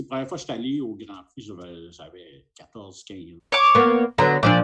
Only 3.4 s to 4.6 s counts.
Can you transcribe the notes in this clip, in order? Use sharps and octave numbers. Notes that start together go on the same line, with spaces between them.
C#5 D6
A#3 B3
D3 F#3 B3 A#5
A#2 F3 D4 D5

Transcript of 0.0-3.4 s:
première fois que je suis allé au Grand Prix, j'avais 14-15